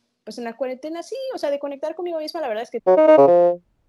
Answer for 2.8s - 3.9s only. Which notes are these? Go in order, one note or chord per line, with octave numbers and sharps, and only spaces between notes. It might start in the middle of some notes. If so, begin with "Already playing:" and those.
F#3
D#4
D#4
C#3
F3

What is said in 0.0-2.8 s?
pues en la cuarentena sí, o sea, de conectar conmigo misma, la verdad es que